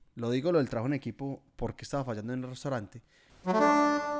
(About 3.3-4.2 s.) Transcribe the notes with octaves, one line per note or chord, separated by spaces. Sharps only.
F#3
A3
D4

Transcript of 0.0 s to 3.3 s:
Lo digo lo del trabajo en equipo porque estaba fallando en el restaurante,